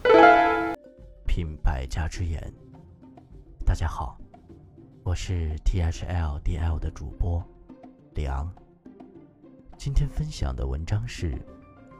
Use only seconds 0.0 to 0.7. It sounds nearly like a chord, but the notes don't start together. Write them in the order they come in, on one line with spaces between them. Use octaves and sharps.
B4 A4 E4 G#5 F5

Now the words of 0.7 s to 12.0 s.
品百家之言。大家好，我是 T H L D L 的主播 梁。今天分享的文章是：